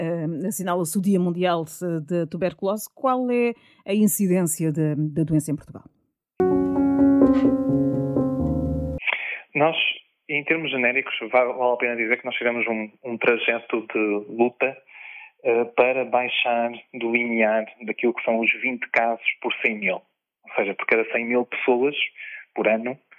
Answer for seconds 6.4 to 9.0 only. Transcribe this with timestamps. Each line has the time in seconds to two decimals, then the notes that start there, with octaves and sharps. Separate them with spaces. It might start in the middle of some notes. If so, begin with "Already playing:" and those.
Already playing: F#3 C#4 F#4
6.51 C#4
6.76 C#4
6.99 C#4
7.21 C4
7.45 C4
7.69 C#3
7.93 C#3
8.16 C4
8.39 D#2
8.63 D#2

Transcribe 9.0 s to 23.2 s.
Nós, em termos genéricos, vale, a pena dizer que nós fizemos um, um trajeto de luta uh, para baixar do limiar daquilo que são os 20 casos por 100 mil. Ou seja, por cada 100 mil pessoas por ano,